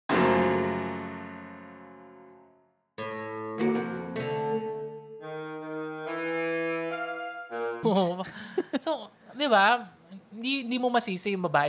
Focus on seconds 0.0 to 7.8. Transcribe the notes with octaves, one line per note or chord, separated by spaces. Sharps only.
F#2 C#3 F3 F#3 A3 A#3
A2
D#2 A#3 F#4
F2
D3 A3
D#3
D#3
E3
F5
A#2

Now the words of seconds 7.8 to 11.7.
Oo. so, di ba? Hindi, hindi mo masisi yung babae.